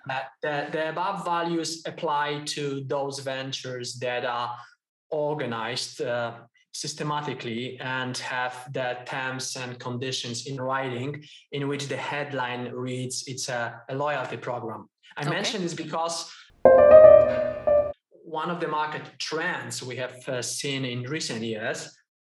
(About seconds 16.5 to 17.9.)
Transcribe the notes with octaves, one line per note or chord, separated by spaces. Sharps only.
C5
D5
D#5
D5
D5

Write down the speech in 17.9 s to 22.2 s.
one of the market trends we have uh, seen in recent years